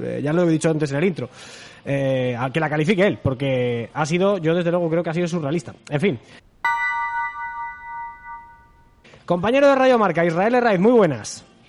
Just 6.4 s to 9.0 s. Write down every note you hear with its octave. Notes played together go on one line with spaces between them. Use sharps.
A#5 D6 F#6 B6